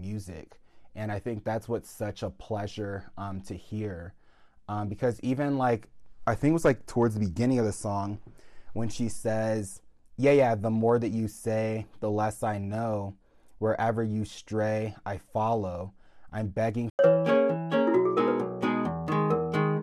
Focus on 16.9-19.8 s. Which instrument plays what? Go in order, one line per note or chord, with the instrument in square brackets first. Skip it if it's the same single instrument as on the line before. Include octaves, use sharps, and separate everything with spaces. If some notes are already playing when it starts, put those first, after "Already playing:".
[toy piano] C#5
[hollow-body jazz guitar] E3 [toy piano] B4
[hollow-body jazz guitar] A#3 C#4 G#4 C#5
E3
A#3 C#4 G#4 C#5
[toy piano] E4
[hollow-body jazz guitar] B1 [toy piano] F#4
[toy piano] G#4
[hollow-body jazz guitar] B2 G#3 D#4 G#4 [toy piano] A#4
[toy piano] B4
[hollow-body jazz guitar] B1
B2 G#3 D#4 G#4
E2
D#3 G#3
[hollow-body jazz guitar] E2 [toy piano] A#4
[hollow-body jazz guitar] D#3 G#3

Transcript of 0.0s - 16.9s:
music. And I think that's what's such a pleasure um, to hear. Um, because even like I think it was like towards the beginning of the song, when she says, Yeah, yeah, the more that you say, the less I know. Wherever you stray, I follow. I'm begging